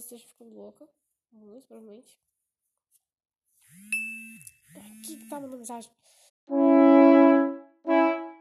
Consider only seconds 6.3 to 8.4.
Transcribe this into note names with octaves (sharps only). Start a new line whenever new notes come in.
C#4 E4
C#4 E4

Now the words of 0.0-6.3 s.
esteja ficando louca. Muito provavelmente. O que, que tá mandando mensagem?